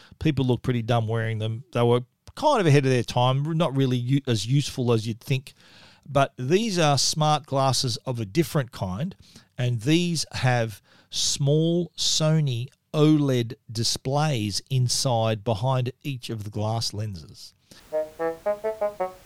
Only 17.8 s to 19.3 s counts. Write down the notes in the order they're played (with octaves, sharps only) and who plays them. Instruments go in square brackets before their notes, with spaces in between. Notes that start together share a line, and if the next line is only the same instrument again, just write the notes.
[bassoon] D#3
E3
G#3
A3
G#3
F#3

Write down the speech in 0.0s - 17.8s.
people look pretty dumb wearing them. They were kind of ahead of their time, not really as useful as you'd think. But these are smart glasses of a different kind, and these have small Sony OLED displays inside behind each of the glass lenses.